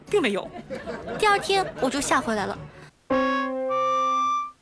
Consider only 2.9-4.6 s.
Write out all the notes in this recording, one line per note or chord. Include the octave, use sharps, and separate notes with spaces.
C4 C#5
D6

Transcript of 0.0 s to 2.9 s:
并没有。第二天我就吓回来了。